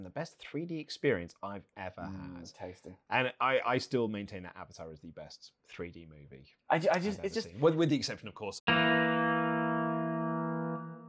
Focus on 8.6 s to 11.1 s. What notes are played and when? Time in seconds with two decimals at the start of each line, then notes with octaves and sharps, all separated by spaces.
8.68 E3 A#3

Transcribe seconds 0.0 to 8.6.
the best 3D experience I've ever Mm, had. tasty. And I, I still maintain that Avatar is the best 3D movie. I, ju- I just it's just with, with the exception, of course,